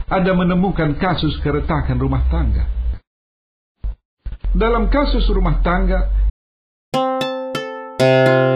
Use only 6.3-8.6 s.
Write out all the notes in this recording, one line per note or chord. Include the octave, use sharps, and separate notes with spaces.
C4
A5
A4
C3
F4